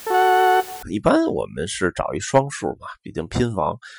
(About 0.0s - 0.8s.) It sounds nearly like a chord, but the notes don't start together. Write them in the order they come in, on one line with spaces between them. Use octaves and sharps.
A4 F#4 F#5